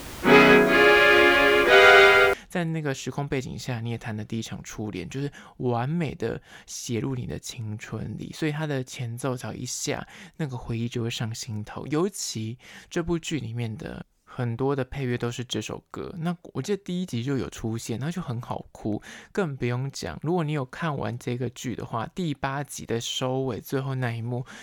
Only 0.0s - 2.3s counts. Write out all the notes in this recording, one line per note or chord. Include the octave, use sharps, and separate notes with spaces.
D#3 F#3 B3 C#4 E4 G#4
C#4 F4 G#4 D5
G4 G#4 B4 D#5 F5 F#5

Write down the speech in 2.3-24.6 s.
在那个时空背景下，你也谈的第一场初恋，就是完美的写入你的青春里，所以它的前奏只要一下，那个回忆就会上心头，尤其这部剧里面的。很多的配乐都是这首歌，那我记得第一集就有出现，那就很好哭，更不用讲。如果你有看完这个剧的话，第八集的收尾最后那一幕